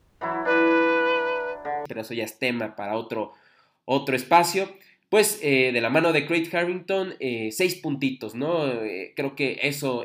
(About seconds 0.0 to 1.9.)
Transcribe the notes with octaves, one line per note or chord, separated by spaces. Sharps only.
E3 F#3 E4
D4 B4
D3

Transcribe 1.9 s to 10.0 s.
pero eso ya es tema para otro, otro espacio pues eh, de la mano de Craig Harrington, eh, seis puntitos, ¿no? Eh, creo que eso